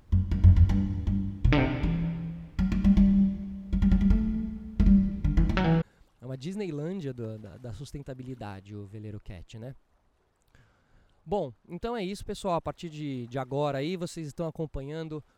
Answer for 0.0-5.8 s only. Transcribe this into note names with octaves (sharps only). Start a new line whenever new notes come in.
F#2
F#2
F#2
E2
G2
G2
B2
D3
C3
E3
F#3
F#3
G3
G3
F#3
G3
F#3
G3
A3
A3
G3
D3
E3
E3
F#3
E3